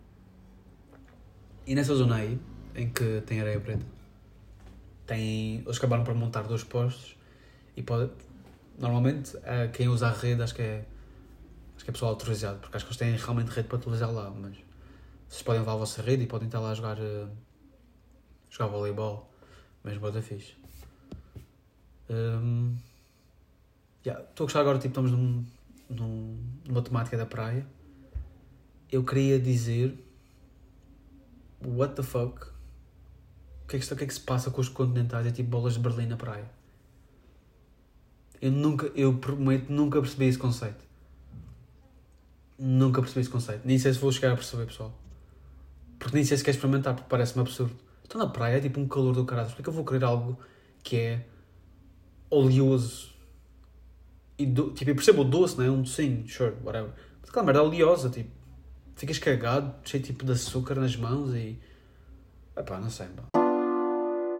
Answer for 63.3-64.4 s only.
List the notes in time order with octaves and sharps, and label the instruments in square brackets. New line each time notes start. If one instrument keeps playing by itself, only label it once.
[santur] B3 D4 F4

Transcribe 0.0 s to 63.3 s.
E nessa zona aí, em que tem areia preta, tem, eles acabaram por montar dois postos e pode, normalmente eh, quem usa a rede acho que é acho que é pessoal autorizado, porque acho que eles têm realmente rede para utilizar lá, mas vocês podem levar a vossa rede e podem estar lá a jogar, uh, jogar voleibol, mesmo da fixe. Um, yeah, estou a gostar agora, tipo, estamos num, num, numa temática da praia. Eu queria dizer what the fuck o que, é que, o que é que se passa com os continentais? É tipo bolas de Berlim na praia. Eu nunca, eu prometo, nunca percebi esse conceito. Nunca percebi esse conceito. Nem sei se vou chegar a perceber, pessoal. Porque nem sei se quer experimentar, porque parece-me absurdo. Estou na praia, é tipo um calor do caralho. Porque é que eu vou querer algo que é oleoso? E do, tipo, eu percebo o doce, não é? Um docinho, sure, whatever. Mas aquela merda é oleosa, tipo. Ficas cagado, cheio tipo de açúcar nas mãos e. Epá, não sei, pá.